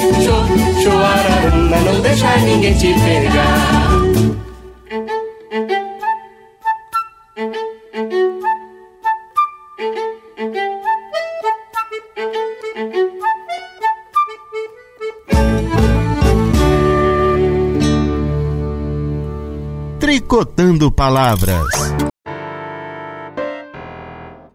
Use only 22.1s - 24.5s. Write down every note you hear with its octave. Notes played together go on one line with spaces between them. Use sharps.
G2 D3 F3 E4 A4 A#4
D4 C5 E5 F5 A#5
E1 D#2 C3